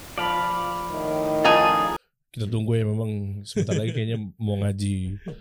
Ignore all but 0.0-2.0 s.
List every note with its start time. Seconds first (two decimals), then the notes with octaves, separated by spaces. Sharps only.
0.18 F3 D5 F5 B5
0.90 A2 D#3
1.45 C#3 F3 D#4 G#4 A4 D5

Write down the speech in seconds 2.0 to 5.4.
Kita tunggu ya memang sebentar lagi kayaknya mau ngaji